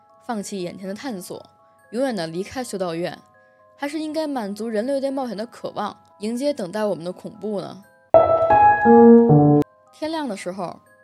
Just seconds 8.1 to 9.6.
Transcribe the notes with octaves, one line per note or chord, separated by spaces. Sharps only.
E5
G#5
A#3
D3